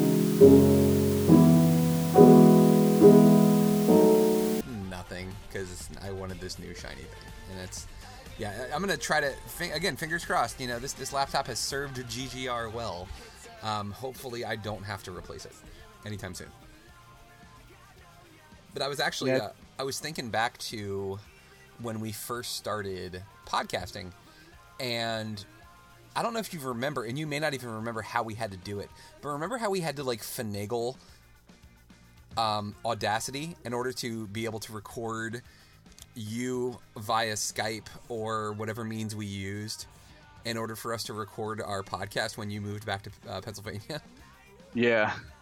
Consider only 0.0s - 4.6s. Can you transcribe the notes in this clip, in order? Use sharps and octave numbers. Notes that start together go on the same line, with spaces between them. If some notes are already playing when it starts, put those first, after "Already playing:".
Already playing: C#3 E3 G#3 D#4 F#4
F#2 C#3 G#3
E3 B3 E4
E3 G#3 B3 F#4
E3 G#3 B3 E4
F#3 A3 D#4 A4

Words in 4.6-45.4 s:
Nothing, because I wanted this new shiny thing, and it's yeah. I'm gonna try to again, fingers crossed. You know, this this laptop has served GGR well. Um, hopefully, I don't have to replace it anytime soon. But I was actually Yeah. uh, I was thinking back to when we first started podcasting, and I don't know if you remember, and you may not even remember how we had to do it, but remember how we had to like finagle um, Audacity in order to be able to record you via Skype or whatever means we used in order for us to record our podcast when you moved back to uh, Pennsylvania. Yeah.